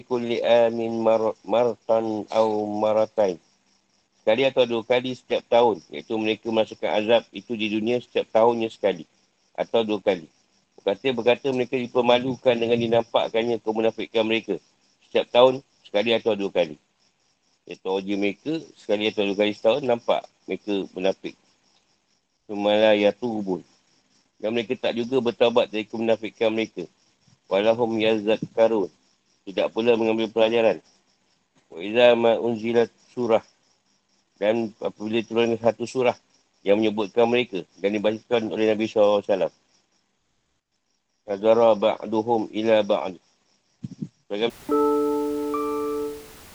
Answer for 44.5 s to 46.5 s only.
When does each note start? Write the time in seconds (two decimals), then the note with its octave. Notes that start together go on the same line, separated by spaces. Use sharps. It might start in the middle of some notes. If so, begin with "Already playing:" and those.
44.69 D4 A4
45.54 D6